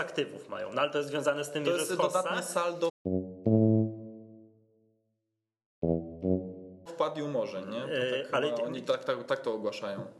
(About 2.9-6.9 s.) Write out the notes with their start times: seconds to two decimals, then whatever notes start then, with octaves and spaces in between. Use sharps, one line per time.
3.06 F#2
3.46 A2
5.83 E2
6.23 F#2